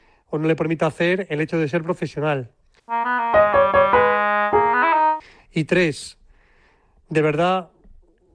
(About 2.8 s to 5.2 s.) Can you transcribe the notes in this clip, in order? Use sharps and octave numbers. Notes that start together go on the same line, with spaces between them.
A#3
B3
A#3
G#3 D#5
G3 C#5
G3 C#5
G#3 B4
A#3 G#4
B3
E4
D#4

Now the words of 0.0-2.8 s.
o no le permite hacer el hecho de ser profesional.